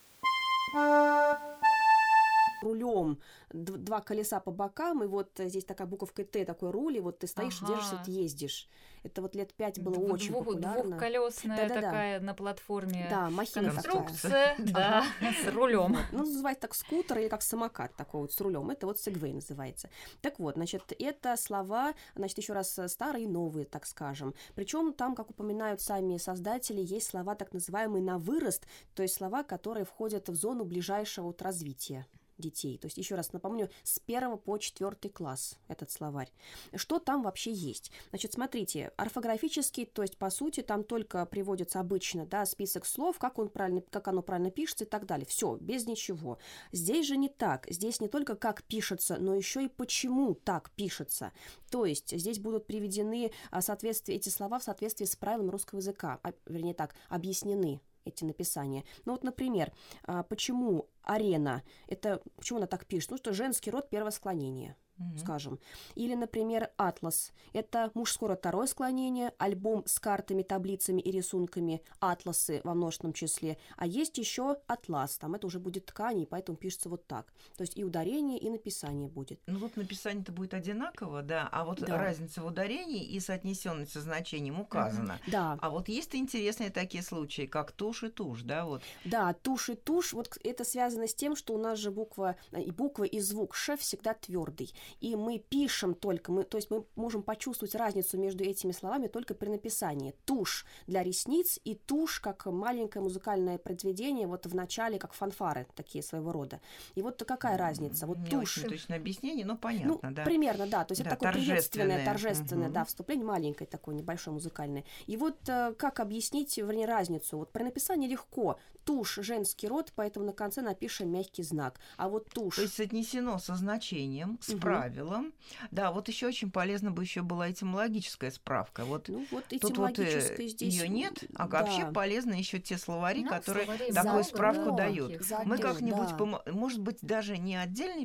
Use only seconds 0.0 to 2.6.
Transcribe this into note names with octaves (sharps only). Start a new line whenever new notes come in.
C6
D4
A5